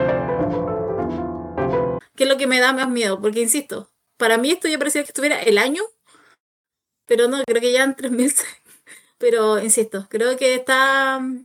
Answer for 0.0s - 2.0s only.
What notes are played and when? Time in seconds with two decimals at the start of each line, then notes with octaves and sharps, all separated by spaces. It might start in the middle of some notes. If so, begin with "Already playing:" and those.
Already playing: D2 C3 F3 C5
0.08 D5
0.19 C5
0.28 B4
0.39 A1 G2 D3 F3 C5
0.53 B4
0.67 A4
0.78 A4
0.88 G4
0.98 E2 D3 F3 F4
1.08 E4
1.18 F4
1.57 D2 C3 F3 G4
1.73 B4